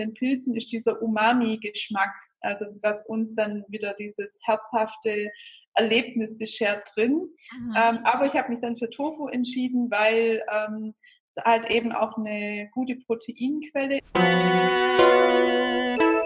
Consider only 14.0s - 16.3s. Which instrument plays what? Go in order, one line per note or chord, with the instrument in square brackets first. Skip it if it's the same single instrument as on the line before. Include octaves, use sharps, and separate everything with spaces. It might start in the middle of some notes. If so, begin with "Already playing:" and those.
[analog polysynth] F3 F#3 [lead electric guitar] B3 [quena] F#4
[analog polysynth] F4 [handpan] B4 C#5 D#5
[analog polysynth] E4 E7 [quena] A4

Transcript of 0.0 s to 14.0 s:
den Pilzen ist dieser Umami-Geschmack, also was uns dann wieder dieses herzhafte Erlebnis beschert drin. Mhm. Ähm, aber ich habe mich dann für Tofu entschieden, weil ähm, halt eben auch eine gute Proteinquelle